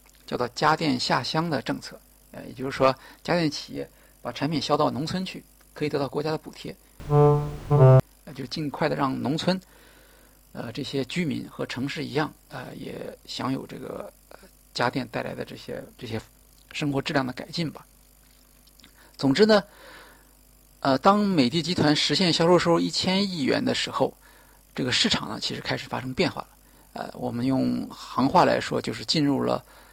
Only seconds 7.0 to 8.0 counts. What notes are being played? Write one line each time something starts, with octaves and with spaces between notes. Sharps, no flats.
D3
D3
C3